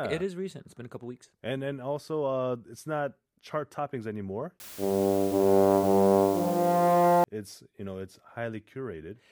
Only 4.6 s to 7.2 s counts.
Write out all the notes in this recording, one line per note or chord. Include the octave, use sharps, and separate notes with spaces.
G2
G2
G2
F3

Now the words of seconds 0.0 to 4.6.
It's, it is recent. It's been a couple weeks. And then also, uh, it's not chart toppings anymore.